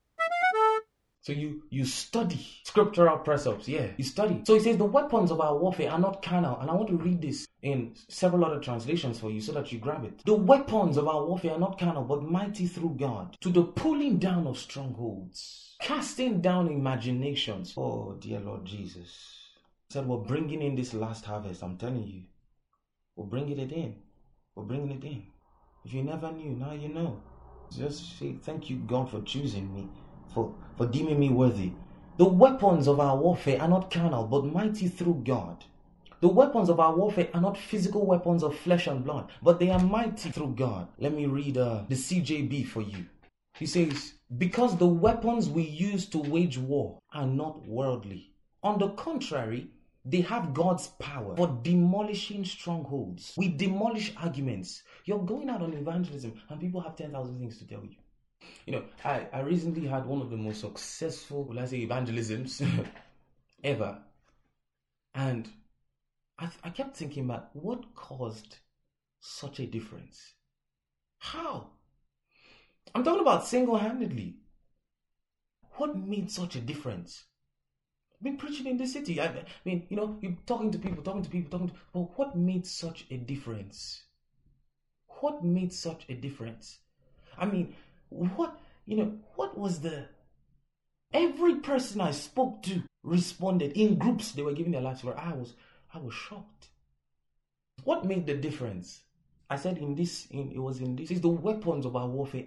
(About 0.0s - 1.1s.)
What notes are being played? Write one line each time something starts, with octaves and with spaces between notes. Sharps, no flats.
E5
F5
F#5
A4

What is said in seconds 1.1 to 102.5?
So you you study scriptural precepts. Yeah, you study. So he says the weapons of our warfare are not carnal, and I want to read this in several other translations for you so that you grab it. The weapons of our warfare are not carnal, but mighty through God to the pulling down of strongholds, casting down imaginations. Oh dear Lord Jesus, said we're bringing in this last harvest. I'm telling you, we're bringing it in. We're bringing it in. If you never knew, now you know. Just say, Thank you, God, for choosing me, for, for deeming me worthy. The weapons of our warfare are not carnal, but mighty through God. The weapons of our warfare are not physical weapons of flesh and blood, but they are mighty through God. Let me read uh, the CJB for you. He says, Because the weapons we use to wage war are not worldly. On the contrary, they have God's power for demolishing strongholds. We demolish arguments. You're going out on evangelism and people have 10,000 things to tell you. You know, I, I recently had one of the most successful, I say, evangelisms ever. And I, I kept thinking about what caused such a difference? How? I'm talking about single handedly. What made such a difference? Been preaching in the city. I, mean, you know, you're talking to people, talking to people, talking to but what made such a difference? What made such a difference? I mean, what you know, what was the every person I spoke to responded in groups, they were giving their lives for I was I was shocked. What made the difference? I said in this, in, it was in this, is the weapons of our warfare